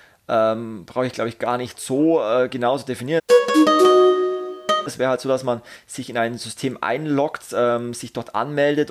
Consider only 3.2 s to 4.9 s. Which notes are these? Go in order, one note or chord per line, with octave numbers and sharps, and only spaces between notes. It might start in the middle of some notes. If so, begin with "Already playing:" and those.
B4 C#5
C#5
D#4
D#5
F#4
D#5
D#5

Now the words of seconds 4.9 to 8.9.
Es wäre halt so, dass man sich in ein System einloggt, ähm, sich dort anmeldet